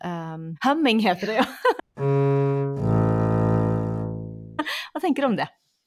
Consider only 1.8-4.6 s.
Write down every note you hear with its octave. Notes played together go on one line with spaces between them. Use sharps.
C#3
A1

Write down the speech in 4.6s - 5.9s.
Hva tenker du om det?